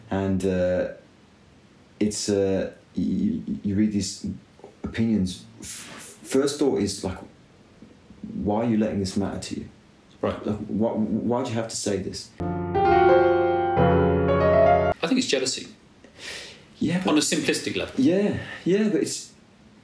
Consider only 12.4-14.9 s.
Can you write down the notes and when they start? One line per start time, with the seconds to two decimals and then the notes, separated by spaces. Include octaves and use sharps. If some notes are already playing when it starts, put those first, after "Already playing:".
Already playing: F#2 D3 F3
12.75 G4
12.85 F4
12.91 F#4
13.09 C5
13.77 F2 C#3 F#3 B4
14.28 C#5
14.40 D#5
14.53 E5
14.66 F5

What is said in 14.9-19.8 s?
I think it's jealousy Yeah, on a simplistic level. Yeah, yeah, but it's